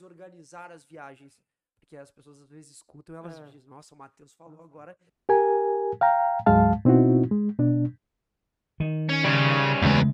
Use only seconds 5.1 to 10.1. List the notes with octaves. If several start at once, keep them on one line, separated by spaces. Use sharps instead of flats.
G4 A#4 G#5
F5 G5 A#5
D2 G#2 F#3 G#3 F5 A5
B2 C4 D#4 E4 F#4
G#3
B2 D4
D#3
C#4
C#3 G3 C#4
E2 C#3 G#3 A3 B4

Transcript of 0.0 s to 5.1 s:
organizar as viagens, porque as pessoas às vezes escutam e elas É. dizem, nossa, o Matheus falou agora